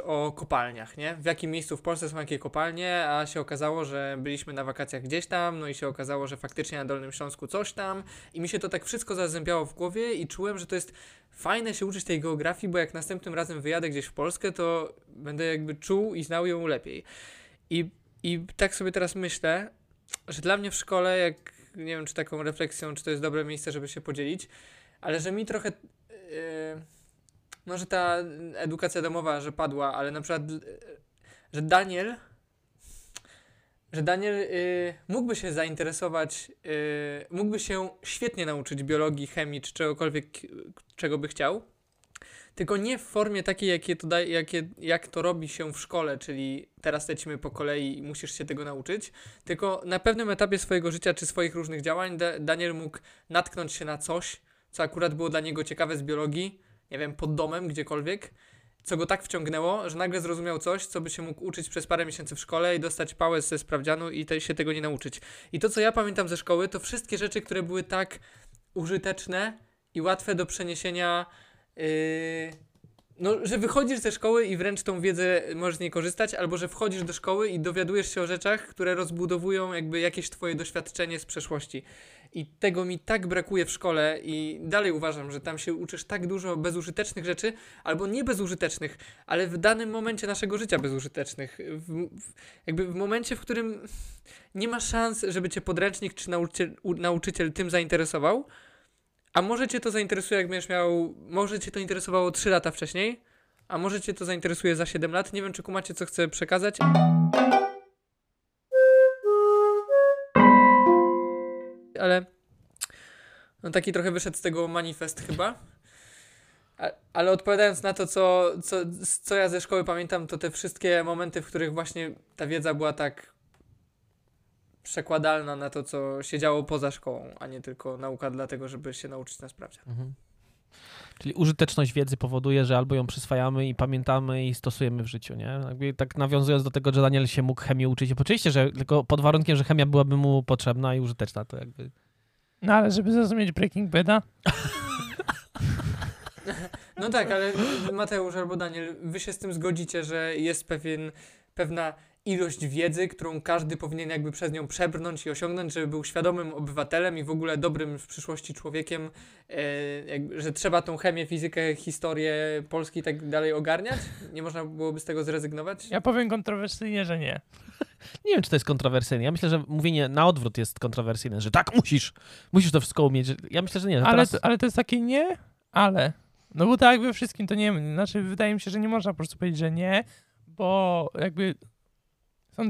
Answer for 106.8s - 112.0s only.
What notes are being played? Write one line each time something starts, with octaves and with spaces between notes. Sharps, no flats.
E2 C#4
D5 D#5 F#5
B3 C4 C#5 D#5
G4 B4 G5
C5
G#4
C#5
G3 G#3 B3 C5 B5
F4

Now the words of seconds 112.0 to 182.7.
ale. No taki trochę wyszedł z tego manifest chyba. A, ale odpowiadając na to, co, co, co ja ze szkoły pamiętam, to te wszystkie momenty, w których właśnie ta wiedza była tak przekładalna na to, co się działo poza szkołą, a nie tylko nauka dlatego, żeby się nauczyć na sprawdzian. Mhm. Czyli użyteczność wiedzy powoduje, że albo ją przyswajamy i pamiętamy i stosujemy w życiu, nie? Jakby tak nawiązując do tego, że Daniel się mógł chemii uczyć. Oczywiście, że tylko pod warunkiem, że chemia byłaby mu potrzebna i użyteczna, to jakby... No ale żeby zrozumieć Breaking Bada... No tak, ale Mateusz albo Daniel, wy się z tym zgodzicie, że jest pewien, pewna ilość wiedzy, którą każdy powinien jakby przez nią przebrnąć i osiągnąć, żeby był świadomym obywatelem i w ogóle dobrym w przyszłości człowiekiem, jakby, że trzeba tą chemię, fizykę, historię Polski i tak dalej ogarniać? Nie można byłoby z tego zrezygnować? Ja powiem kontrowersyjnie, że nie. Nie wiem, czy to jest kontrowersyjne. Ja myślę, że mówienie na odwrót jest kontrowersyjne, że tak musisz, musisz to wszystko umieć. Ja myślę, że nie. Ale, teraz... ale to jest takie nie, ale. No bo tak we wszystkim to nie, znaczy wydaje mi się, że nie można po prostu powiedzieć, że nie, bo jakby są